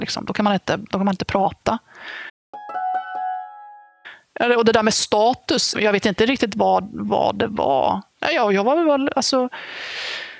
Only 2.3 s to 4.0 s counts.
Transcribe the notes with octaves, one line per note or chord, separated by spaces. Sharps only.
G#5
E5
F#5
F#5
G#5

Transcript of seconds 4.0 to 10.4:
Och det där med status, jag vet inte riktigt vad, vad det var. Ja, jag var väl alltså,